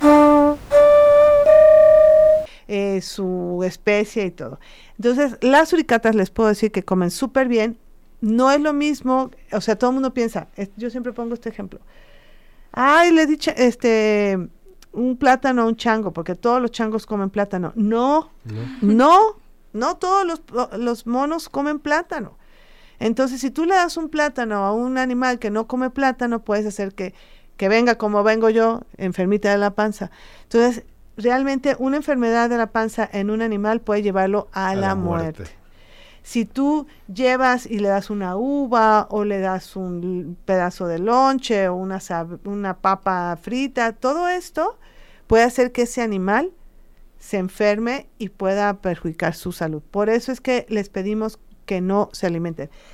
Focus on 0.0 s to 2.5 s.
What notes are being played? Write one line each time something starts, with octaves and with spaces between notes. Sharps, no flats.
D4
D5
D5 D#5